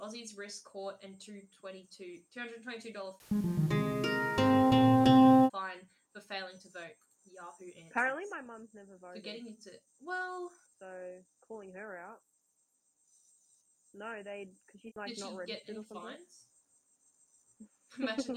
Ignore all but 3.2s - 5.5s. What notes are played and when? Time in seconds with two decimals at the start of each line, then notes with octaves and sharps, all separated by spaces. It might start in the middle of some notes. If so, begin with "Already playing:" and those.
3.31 G#3
3.44 F3
3.57 D#3
3.70 C3 G#3
4.04 A#4
4.38 G#2 C4
4.71 A#2 C4
5.06 C3 C4